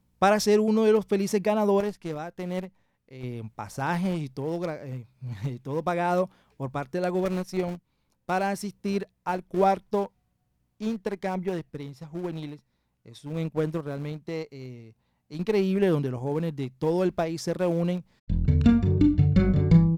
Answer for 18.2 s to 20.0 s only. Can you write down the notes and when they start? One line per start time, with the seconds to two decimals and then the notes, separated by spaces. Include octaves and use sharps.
18.29 E1
18.48 E2 D3
18.65 F#1 A#3
18.82 F#2 D3
19.00 F#1 D4
19.18 F#2 D3
19.36 G1 F#3
19.53 F#2 D3
19.71 G1 E3